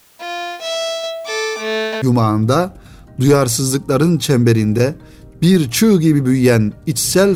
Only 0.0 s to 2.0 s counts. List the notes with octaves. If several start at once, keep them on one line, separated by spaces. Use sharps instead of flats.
F4
E5
A4 D6
A3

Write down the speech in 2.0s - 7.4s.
yumağında, duyarsızlıkların çemberinde bir çığ gibi büyüyen içsel